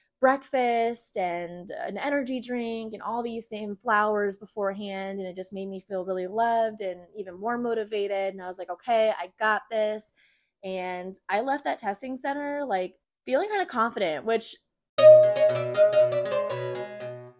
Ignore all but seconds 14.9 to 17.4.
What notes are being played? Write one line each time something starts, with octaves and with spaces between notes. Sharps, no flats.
B2 C#5 D#5
G#3
C#5 D#5
B2
D5 E5
G#3 D#5 F5
D#5 F5
B2
D5 E5
G#3
C5 D5
B2 B4 C#5
G#3
B2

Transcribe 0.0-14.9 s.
breakfast and an energy drink and all these things, flowers beforehand. And it just made me feel really loved and even more motivated. And I was like, okay, I got this. And I left that testing center like feeling kind of confident, which